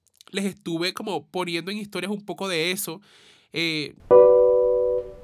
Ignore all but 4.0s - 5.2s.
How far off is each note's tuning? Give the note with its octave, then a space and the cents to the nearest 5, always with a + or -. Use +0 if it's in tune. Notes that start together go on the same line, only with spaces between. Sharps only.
F#4 +30 B4 +0 D5 +0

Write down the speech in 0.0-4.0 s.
les estuve como poniendo en historias un poco de eso. Eh,